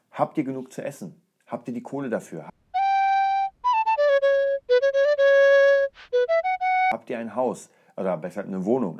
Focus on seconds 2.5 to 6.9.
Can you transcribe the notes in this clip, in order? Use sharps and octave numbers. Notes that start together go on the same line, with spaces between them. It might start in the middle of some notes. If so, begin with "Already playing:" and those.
F#5
G5
B5
A5
A5
D5
C#5
C#5
B4
C#5
C#5
D5
C#5
B4
E5
F#5
F#5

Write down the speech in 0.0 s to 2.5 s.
Habt ihr genug zu essen? Habt ihr die Kohle dafür?